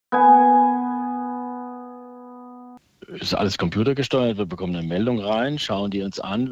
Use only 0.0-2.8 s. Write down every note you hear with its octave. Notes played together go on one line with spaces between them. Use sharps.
B3 G#5